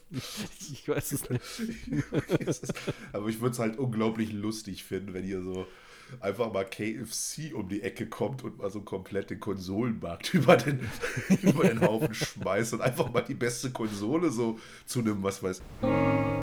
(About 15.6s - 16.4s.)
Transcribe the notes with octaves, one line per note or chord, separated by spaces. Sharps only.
A2 D#3 C4 C#4 D6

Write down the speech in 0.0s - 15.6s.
ich weiß es nicht. Aber ich würde es halt unglaublich lustig finden, wenn ihr so einfach mal KFC um die Ecke kommt und mal so komplett den Konsolenmarkt über den, über den Haufen schmeißt und einfach mal die beste Konsole so zu einem, was weiß